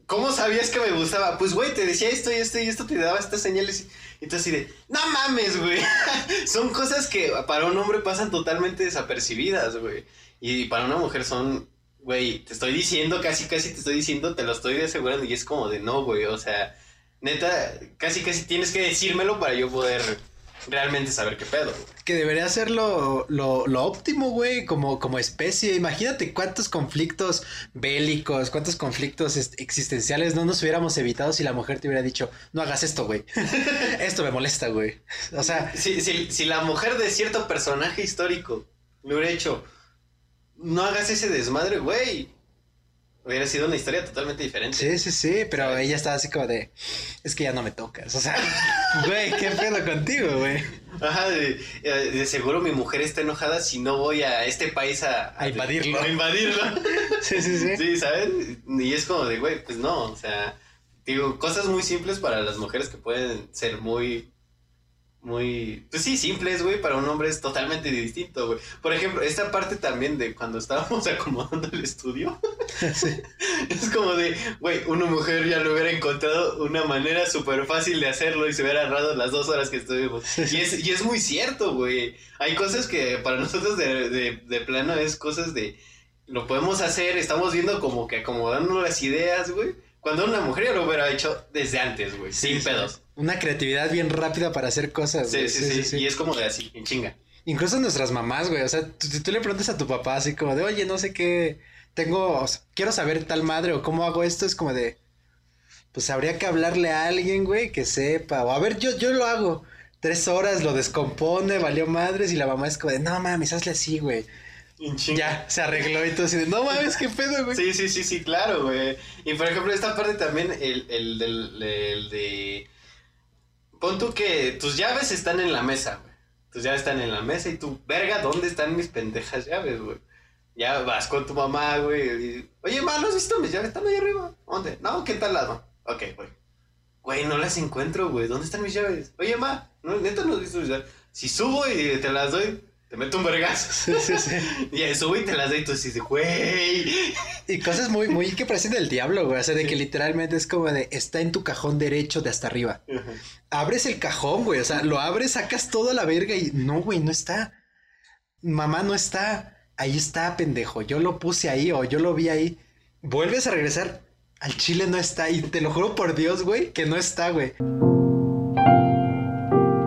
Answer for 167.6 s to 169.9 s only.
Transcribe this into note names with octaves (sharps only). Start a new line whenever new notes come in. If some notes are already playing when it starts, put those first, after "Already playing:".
Already playing: C3 A#3
C3 F3 A#3
G5
C3 F3 A#3 F5
C3 F3 A#3 G4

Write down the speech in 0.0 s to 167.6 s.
¿Cómo sabías que me gustaba? Pues, güey, te decía esto y esto y esto, te daba estas señales. Y tú así de, no mames, güey. son cosas que para un hombre pasan totalmente desapercibidas, güey. Y para una mujer son, güey, te estoy diciendo, casi, casi te estoy diciendo, te lo estoy asegurando. Y es como de, no, güey, o sea, neta, casi, casi tienes que decírmelo para yo poder realmente saber qué pedo. Que debería ser lo, lo, lo óptimo, güey, como, como especie. Imagínate cuántos conflictos bélicos, cuántos conflictos existenciales no nos hubiéramos evitado si la mujer te hubiera dicho, no hagas esto, güey. esto me molesta, güey. O sea, Si, si, si la mujer de cierto personaje histórico le hubiera dicho, no hagas ese desmadre, güey, hubiera sido una historia totalmente diferente. sí, sí, sí, pero ¿Sabes? ella estaba así como de, es que ya no me tocas. O sea, güey, qué pedo contigo, güey. Ajá, de, eh, de seguro mi mujer está enojada si no voy a este país a, A invadirlo. A invadirlo. Sí, sí, sí. Sí, ¿sabes? Y es como de, güey, pues no, o sea, digo, cosas muy simples para las mujeres que pueden ser muy, muy, pues sí, simples, güey, para un hombre es totalmente distinto, güey. Por ejemplo, esta parte también de cuando estábamos acomodando el estudio, Sí. es como de, güey, una mujer ya lo hubiera encontrado una manera súper fácil de hacerlo y se hubiera ahorrado las dos horas que estuvimos. Y es, y es muy cierto, güey. Hay cosas que para nosotros de, de, de plano es cosas de, lo podemos hacer, estamos viendo como que acomodando las ideas, güey. Cuando una mujer ya lo hubiera hecho desde antes, güey, sin Sí, pedos. Una creatividad bien rápida para hacer cosas. Sí, güey. sí, sí, Y es como de así, en chinga. Incluso nuestras mamás, güey. O sea, tú, tú le preguntas a tu papá así como de, oye, no sé qué, tengo, o sea, quiero saber tal madre o cómo hago esto. Es como de, pues habría que hablarle a alguien, güey, que sepa. O a ver, yo, yo lo hago. Tres horas, lo descompone, valió madres. Y la mamá es como de, no mames, hazle así, güey. Ya, se arregló y todo así de, no mames, qué pedo, güey. Sí, sí, sí, sí, claro, güey. Y por ejemplo, esta parte también, el, el, del- el de... Pon tú que tus llaves están en la mesa, güey. Tus llaves están en la mesa y tú, verga, ¿dónde están mis pendejas llaves, güey? Ya vas con tu mamá, güey. y, Oye, ma, ¿no has visto mis llaves? Están ahí arriba. ¿Dónde? No, ¿qué tal lado? Ok, güey. Güey, no las encuentro, güey. ¿Dónde están mis llaves? Oye, ma, ¿no, neta no has visto mis llaves. Si subo y te las doy, te meto un vergazo. Sí, sí, sí. Y subo y te las doy y tú dices, güey. Y cosas muy, muy que parecen del diablo, güey. O sea, de que literalmente es como de, está en tu cajón derecho de hasta arriba. abres el cajón, güey. O sea, lo abres, sacas toda la verga y no, güey, no está. Mamá no está. Ahí está, pendejo. Yo lo puse ahí o yo lo vi ahí. Vuelves a regresar. Al chile no está. Y te lo juro por Dios, güey, que no está, güey.